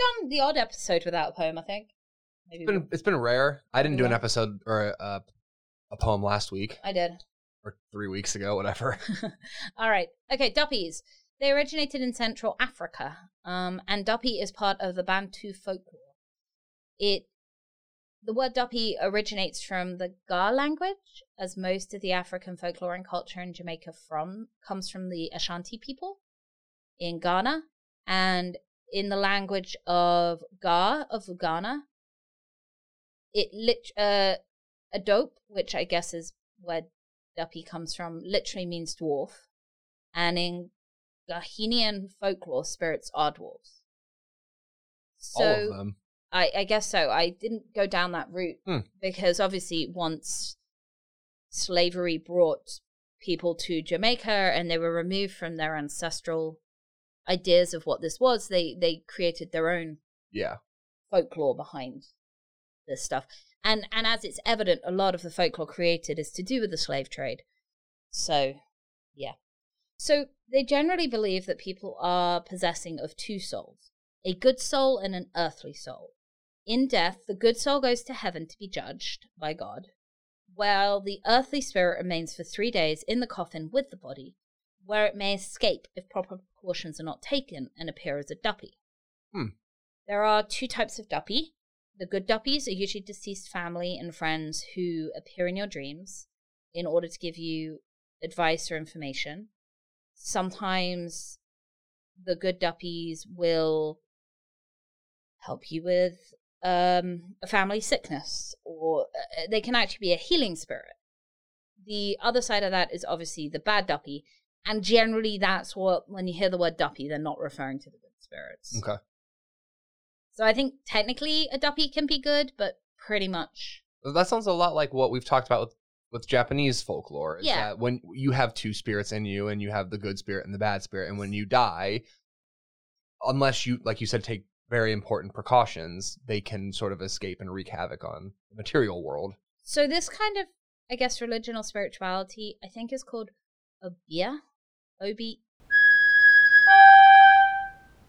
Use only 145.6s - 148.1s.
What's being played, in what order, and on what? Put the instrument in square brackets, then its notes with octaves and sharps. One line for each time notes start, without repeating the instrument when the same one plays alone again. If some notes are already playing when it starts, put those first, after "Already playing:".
[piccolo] G#6
[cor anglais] G5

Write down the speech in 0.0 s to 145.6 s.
done the odd episode without a poem. I think. Maybe It's been it's been rare. I didn't do an episode or a, a poem last week I did. Or three weeks ago, whatever. All right. Okay. Duppies. They originated in Central Africa, um, and Duppy is part of the Bantu folklore. It, the word Duppy originates from the Ga language, as most of the African folklore and culture in Jamaica from comes from the Ashanti people in Ghana, and in the language of Ga of Ghana, it lit uh, a dope, which I guess is where Duppy comes from, literally means dwarf, and in Ghanaian folklore, spirits are dwarves. So All of them. I, I guess so. I didn't go down that route Hmm. because obviously once slavery brought people to Jamaica and they were removed from their ancestral ideas of what this was, they they created their own Yeah. folklore behind this stuff. And and as it's evident, a lot of the folklore created is to do with the slave trade. So, yeah. So they generally believe that people are possessing of two souls, a good soul and an earthly soul. In death, the good soul goes to heaven to be judged by God, while the earthly spirit remains for three days in the coffin with the body, where it may escape if proper precautions are not taken and appear as a duppy. Hmm. There are two types of duppy. The good duppies are usually deceased family and friends who appear in your dreams in order to give you advice or information. Sometimes the good duppies will help you with um, a family sickness, or uh, they can actually be a healing spirit. The other side of that is obviously the bad duppy, and generally that's what when you hear the word duppy, they're not referring to the good spirits. Okay. So I think technically a duppy can be good, but pretty much That sounds a lot like what we've talked about with, with Japanese folklore. Is Yeah. That when you have two spirits in you and you have the good spirit and the bad spirit, and when you die, unless you, like you said, take very important precautions, they can sort of escape and wreak havoc on the material world. So this kind of, I guess, religion or spirituality, I think, is called Obeah, O B